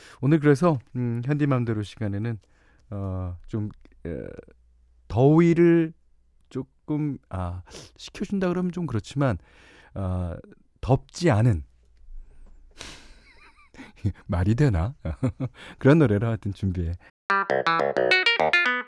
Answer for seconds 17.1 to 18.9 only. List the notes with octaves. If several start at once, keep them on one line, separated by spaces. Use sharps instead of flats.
G3
C2
E3
C#2
B1
F#4
A#4
D#2
F4
B3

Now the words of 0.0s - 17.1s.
오늘 그래서, 음, 현디 맘대로 시간에는, 어, 좀, 에, 더위를 조금, 아, 식혀준다 그러면 좀 그렇지만, 어, 덥지 않은, 말이 되나? 그런 노래를 하여튼 준비해